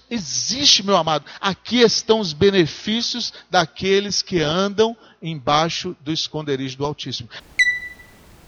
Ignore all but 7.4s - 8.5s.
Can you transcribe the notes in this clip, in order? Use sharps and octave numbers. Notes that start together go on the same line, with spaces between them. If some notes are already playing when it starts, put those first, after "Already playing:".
B6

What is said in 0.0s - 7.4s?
Existe, meu amado. Aqui estão os benefícios daqueles que andam embaixo do esconderijo do Altíssimo.